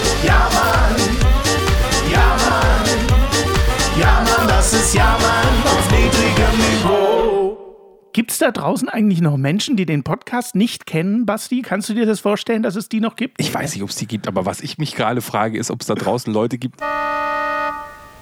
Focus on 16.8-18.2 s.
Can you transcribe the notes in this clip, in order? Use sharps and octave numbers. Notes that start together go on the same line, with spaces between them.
D4 D#5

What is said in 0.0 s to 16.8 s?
Ja, Mann. Ja, Mann. Ja, Mann, das ist Ja, Gibt es da draußen eigentlich noch Menschen, die den Podcast nicht kennen, Basti? Kannst du dir das vorstellen, dass es die noch gibt? Ich weiß nicht, ob es die gibt, aber was ich mich gerade frage, ist, ob es da draußen Leute gibt,